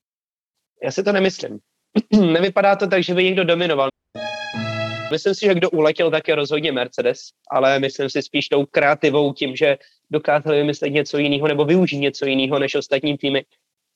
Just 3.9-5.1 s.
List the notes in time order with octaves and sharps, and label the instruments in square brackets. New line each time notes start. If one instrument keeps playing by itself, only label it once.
[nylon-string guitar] D5 D#5 [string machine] G#5
[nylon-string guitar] A2 C3 E3 [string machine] E5